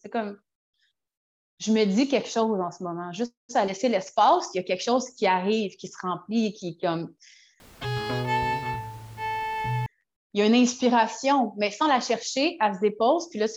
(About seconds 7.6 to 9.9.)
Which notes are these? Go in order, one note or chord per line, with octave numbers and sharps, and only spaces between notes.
B2 G#4
A2
B2
A4
D3
C#3
B2
A2
A4
B2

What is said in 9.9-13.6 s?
il y a une inspiration, mais sans la chercher, elle se dépose, puis là, tu